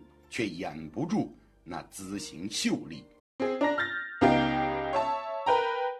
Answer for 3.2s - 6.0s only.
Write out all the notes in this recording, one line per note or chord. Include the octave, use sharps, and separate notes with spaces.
C4 G#4
D4 A#5 A#6
F6 G6 A6 A#6
C#2 B3 D#4 G4 F5 G5
C#5 E5 A5
A#4 B4 G5 A#5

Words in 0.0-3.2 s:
却掩不住那姿形秀丽、